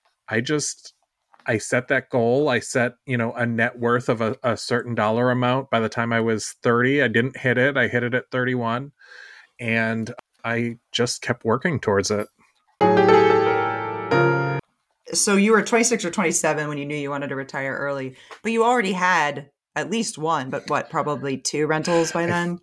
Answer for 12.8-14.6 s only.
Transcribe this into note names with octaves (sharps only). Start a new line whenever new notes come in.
A2 F#3 G#4
G4
A4
G#4
A4
A#4
C#3 F3 A#4